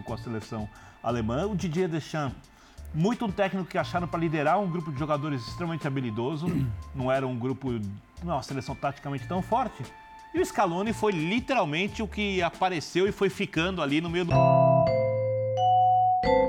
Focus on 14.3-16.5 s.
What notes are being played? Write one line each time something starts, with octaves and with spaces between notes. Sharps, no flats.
C3 E3 E5 F5 B5
A2 C5
F#5
G1 C4 B4 C5 A5